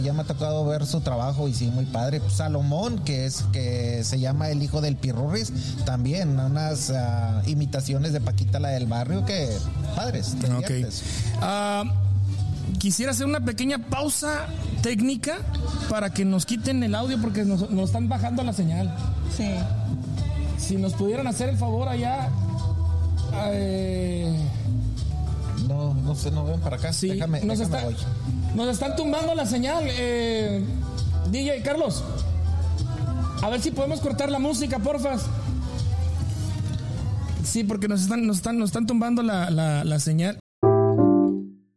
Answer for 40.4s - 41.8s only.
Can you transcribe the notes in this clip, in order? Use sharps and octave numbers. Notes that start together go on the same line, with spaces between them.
A2 E4 G4
G3 D4 F4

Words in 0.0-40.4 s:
Ya me ha tocado ver su trabajo y sí, muy padre. Salomón, que es que se llama el hijo del Pirurris, también unas ah, imitaciones de Paquita la del barrio que padres. te. Ah, quisiera hacer una pequeña pausa técnica para que nos quiten el audio porque nos, nos están bajando la señal. Sí. Si nos pudieran hacer el favor allá. Eh, No, no sé, no ven para acá. sí, déjame, nos, déjame está- voy. nos están tumbando la señal. eh, DJ Carlos, a ver si podemos cortar la música, porfas. Sí, porque nos están, nos están, nos están tumbando la, la- la señal.